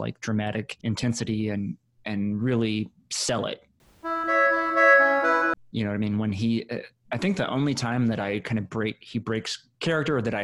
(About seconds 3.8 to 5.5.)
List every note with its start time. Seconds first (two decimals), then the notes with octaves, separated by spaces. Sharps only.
4.04 E4
4.27 C#5 E5
4.51 E4
4.76 C#5 E5
4.99 C#4
5.23 E4 B4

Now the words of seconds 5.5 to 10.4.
You know what I mean? When he, uh, I think the only time that I kind of break he breaks character that I